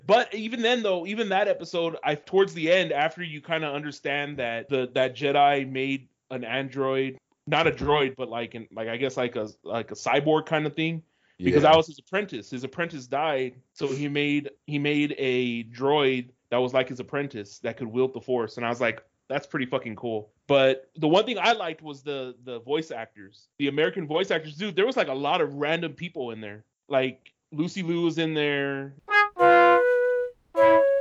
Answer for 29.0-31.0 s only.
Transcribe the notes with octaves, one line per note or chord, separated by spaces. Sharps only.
G#4
F4 B4
E4 C#5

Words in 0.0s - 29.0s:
but even then though, even that episode, I towards the end, after you kind of understand that the that Jedi made an android, not a droid, but like an like I guess like a like a cyborg kind of thing, because Yeah. that was his apprentice. His apprentice died, so he made he made a droid that was like his apprentice that could wield the Force, and I was like, that's pretty fucking cool. But the one thing I liked was the the voice actors, the American voice actors. Dude, there was like a lot of random people in there. Like Lucy Liu was in there.